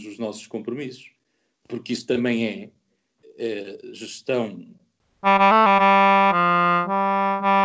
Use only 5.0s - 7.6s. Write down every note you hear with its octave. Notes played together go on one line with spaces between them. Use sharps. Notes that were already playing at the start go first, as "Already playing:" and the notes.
G3
G3
A3
G3
G3
F3
G3
G3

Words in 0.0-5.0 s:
os nossos compromissos? Porque isso também é, é gestão